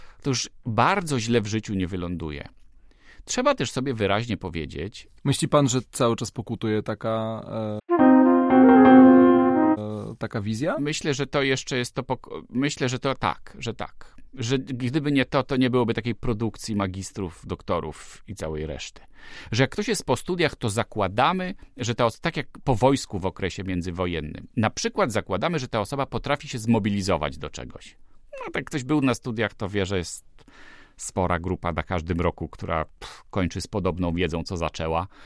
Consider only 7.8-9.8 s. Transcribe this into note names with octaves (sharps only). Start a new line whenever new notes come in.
F4
C4 D#4
F4
C4 F#4
A#4
C4
G#4
C4 F#4
F4
D#4